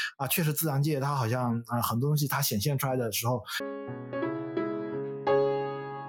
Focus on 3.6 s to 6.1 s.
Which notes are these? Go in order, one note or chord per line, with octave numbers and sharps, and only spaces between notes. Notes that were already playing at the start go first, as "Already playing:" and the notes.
Already playing: G#3 C#4
B2
C#4
C#3 E4
G#3 E4
C#3
C#3 G#4 C#5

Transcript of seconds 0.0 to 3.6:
啊，确实自然界它好像啊很多东西它显现出来的时候，